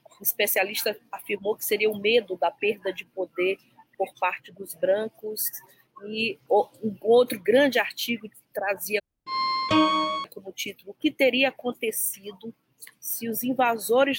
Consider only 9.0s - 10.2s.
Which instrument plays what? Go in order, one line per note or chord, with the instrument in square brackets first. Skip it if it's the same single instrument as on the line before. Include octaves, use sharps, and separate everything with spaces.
[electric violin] C6
[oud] D#4 [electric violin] C#6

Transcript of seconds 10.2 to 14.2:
como título o que teria acontecido se os invasores